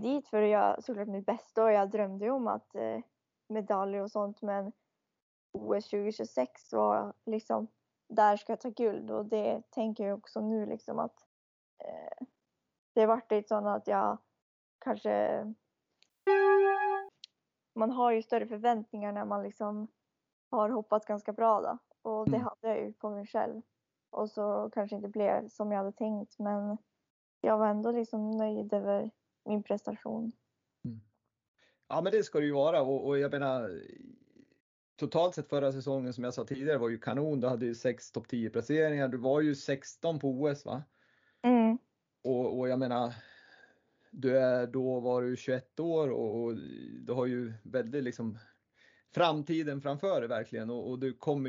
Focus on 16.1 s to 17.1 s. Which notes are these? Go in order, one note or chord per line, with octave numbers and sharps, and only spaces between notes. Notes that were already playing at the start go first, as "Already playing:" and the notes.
G4 G#5